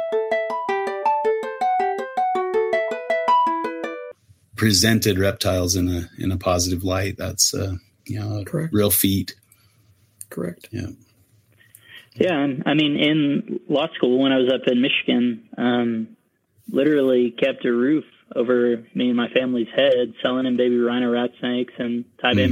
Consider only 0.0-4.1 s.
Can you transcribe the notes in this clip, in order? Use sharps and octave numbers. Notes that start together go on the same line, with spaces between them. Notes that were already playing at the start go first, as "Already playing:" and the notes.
Already playing: E5
A4
E5
B5
G4
D5
A5
A4
C5
F#5
G4
C5
F#5
F#4
A4
E5
B4
E5
B5
E4
B4
D5